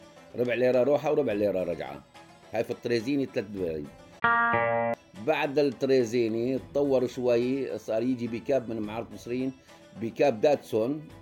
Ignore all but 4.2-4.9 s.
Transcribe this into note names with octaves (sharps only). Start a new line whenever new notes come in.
A#3
A#2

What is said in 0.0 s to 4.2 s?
ربع ليرة روحة وربع ليرة رجعة. هاي في الطريزيني ثلاث دواليب.